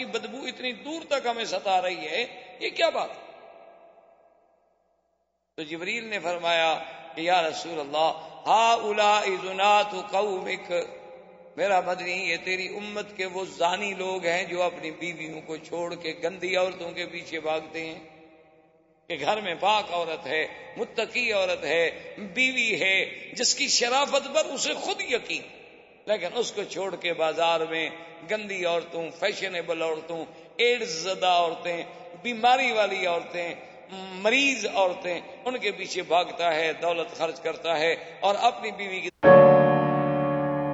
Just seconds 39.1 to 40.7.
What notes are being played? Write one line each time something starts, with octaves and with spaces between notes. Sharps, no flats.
D#2 D3 F#3 A3 D4 C#5